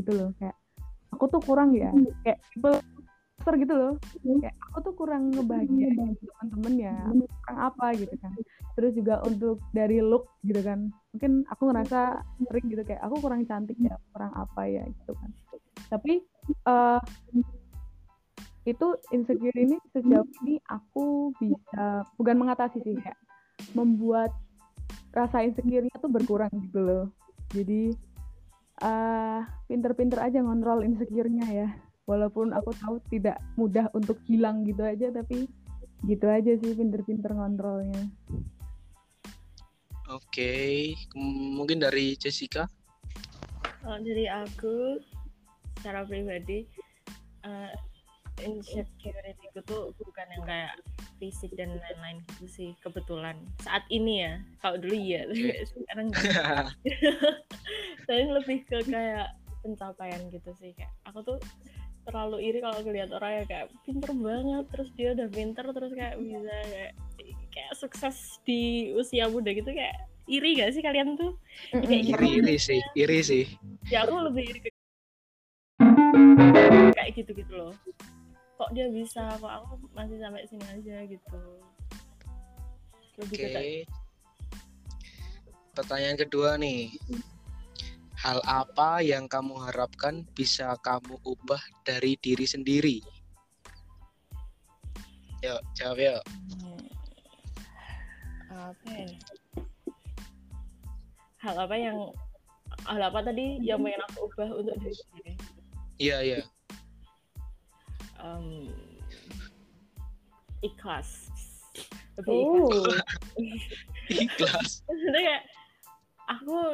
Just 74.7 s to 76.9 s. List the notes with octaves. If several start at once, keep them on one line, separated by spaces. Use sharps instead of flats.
A3 A#3 C4
D4
C#4 A#4
C3 C#4 B4 C5 A#5
D#4 E4 G#4 C5 D5 E5
A3 E4 F#4 G4 B4